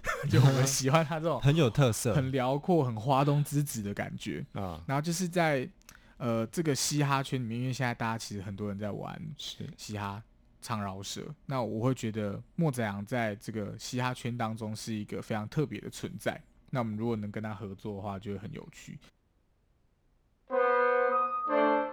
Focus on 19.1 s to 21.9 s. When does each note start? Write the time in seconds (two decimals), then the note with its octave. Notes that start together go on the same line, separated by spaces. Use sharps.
20.50 B3 C5
21.10 D#6
21.48 A3 D4 C5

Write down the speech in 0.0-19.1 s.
就我们喜欢他这种 很有特色、很辽阔、很花东之子的感觉啊。然后就是在呃这个嘻哈圈里面，因为现在大家其实很多人在玩嘻哈唱饶舌，那我会觉得莫宰阳在这个嘻哈圈当中是一个非常特别的存在。那我们如果能跟他合作的话，就会很有趣。